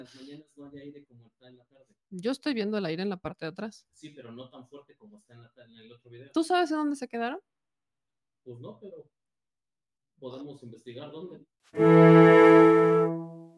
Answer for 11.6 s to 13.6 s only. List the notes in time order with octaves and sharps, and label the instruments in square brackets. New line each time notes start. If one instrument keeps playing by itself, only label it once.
[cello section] E3 [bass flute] A4